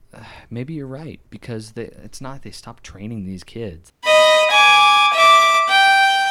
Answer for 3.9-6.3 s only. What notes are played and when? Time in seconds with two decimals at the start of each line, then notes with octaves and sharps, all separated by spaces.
4.04 D#5 B5
4.50 G#5 D6
5.14 E5 D6
5.69 G5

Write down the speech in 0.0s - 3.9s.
Maybe you're right because they, it's not they stop training these kids.